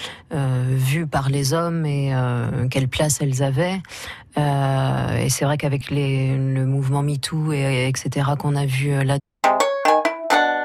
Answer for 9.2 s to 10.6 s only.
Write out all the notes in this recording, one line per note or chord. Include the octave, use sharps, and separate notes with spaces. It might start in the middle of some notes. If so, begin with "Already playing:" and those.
C3 G#3
C#5
D#3 G#5
E4
B2 D4 D#4 F#5